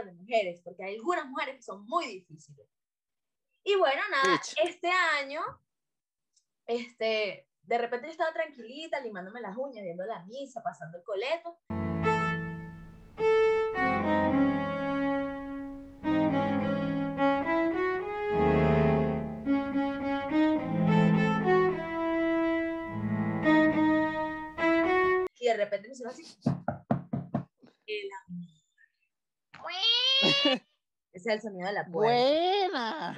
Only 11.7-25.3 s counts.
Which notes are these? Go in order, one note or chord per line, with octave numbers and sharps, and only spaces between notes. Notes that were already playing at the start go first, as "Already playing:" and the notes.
Already playing: F#2 E3 A3
A4
A4
F#2 E3 G#3 C4 F#4
D#4
C#4
G#2 E3 G#3 C4 D#4
C#4
C#4
C#4
E4
F#4
G#4
D#2 D#3 F#3 A3 C4
C#4
C#4
C#4
D#4
A2 E3 G#3 C4
A4
A4
F#4
E4
A2 E3 G#3
D#4
D#4
E4
F#4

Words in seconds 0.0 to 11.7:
de mujeres, porque hay algunas mujeres que son muy difíciles. Y bueno, nada, este año, este, de repente yo estaba tranquilita, limándome las uñas, viendo la misa, pasando el coleto,